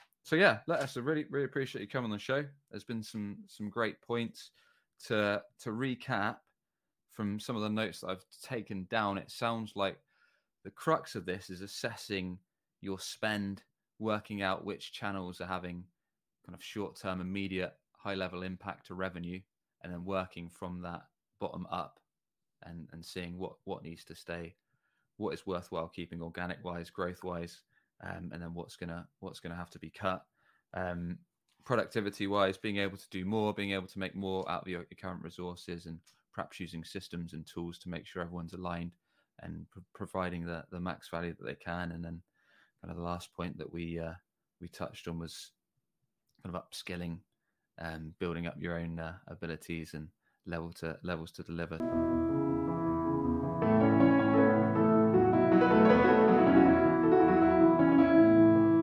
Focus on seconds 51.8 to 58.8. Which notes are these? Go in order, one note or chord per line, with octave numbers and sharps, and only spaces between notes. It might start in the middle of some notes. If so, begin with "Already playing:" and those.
Already playing: B2 E4
E2
E2
C#3
E2
E3
E2
C#3
E2
E3
A2 A3 A4
E3 C#4 C#5
E3 C#4 C#5
A2 C#4 C#5
A4
A2 B3 B4
E3
E3 A3 A4
A2
E2 F#3 F#4
B2 E4
B2 F#3 F#4
B4
E2 A3 A4
C#5
E2 B3 B4
F#4
B2 A3 A4
B2 F#3 F#4
E4
E2 C#4
F#4
E2 E4
E3
E3 A4
F#4
E2 E4
F#3 F#4
E2 E4
E3 E4
E3 C#4
C#4
E2 E4
A2
E3
E3